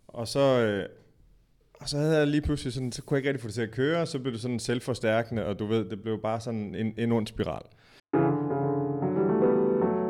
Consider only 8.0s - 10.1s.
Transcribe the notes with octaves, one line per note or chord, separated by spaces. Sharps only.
C#3 E3
D3
C#3
D3
D3 F#3
E3 G3
F#3 A3
G3 B3
F#3 A3